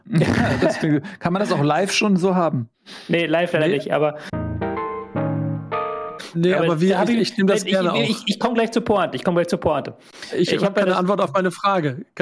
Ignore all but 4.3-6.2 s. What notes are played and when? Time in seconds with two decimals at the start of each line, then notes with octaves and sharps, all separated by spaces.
4.33 E2 A2 D#4
4.61 G3 E4 A#4 G5
4.77 A4 C6
5.15 A2 D#3 C#4 D#4
5.72 A4 A#4 D#5 F5 D6 D#6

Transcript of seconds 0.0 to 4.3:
Ja, das, kann man das auch live schon so haben? Nee, live leider nee, nicht, aber.